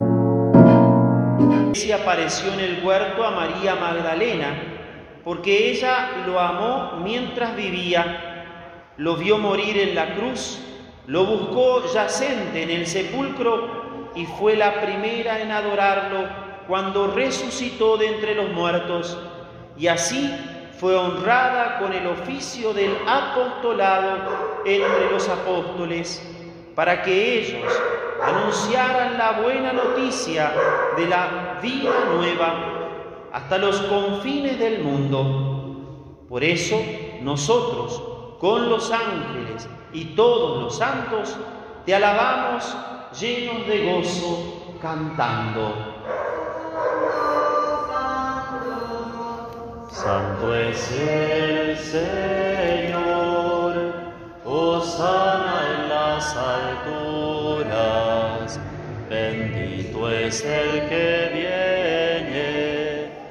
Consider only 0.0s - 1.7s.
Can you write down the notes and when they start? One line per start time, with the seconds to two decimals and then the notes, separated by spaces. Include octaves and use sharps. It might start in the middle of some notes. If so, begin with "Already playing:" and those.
Already playing: A#2 F#3 A3 C#4
0.54 B2 F#3 A#3 C#4 E4
1.38 G#3 B3 D4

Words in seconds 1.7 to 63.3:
se apareció en el huerto a María Magdalena, porque ella lo amó mientras vivía, lo vio morir en la cruz, lo buscó yacente en el sepulcro y fue la primera en adorarlo cuando resucitó de entre los muertos y así fue honrada con el oficio del apostolado entre los apóstoles, para que ellos anunciaran la buena noticia de la vida nueva hasta los confines del mundo. Por eso nosotros, con los ángeles y todos los santos, te alabamos llenos de gozo, cantando. Santo es el Señor, sana en las alturas, bendito es el que viene